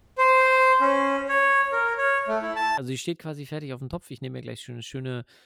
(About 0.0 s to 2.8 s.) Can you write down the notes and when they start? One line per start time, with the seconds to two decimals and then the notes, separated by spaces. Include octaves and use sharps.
0.18 C5
0.81 C#4
1.29 C#5
1.73 A#4
1.98 C#5
2.28 A3
2.42 E4
2.56 A5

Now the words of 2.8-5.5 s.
Also, die steht quasi fertig auf dem Topf. Ich nehme mir gleich schöne, schöne,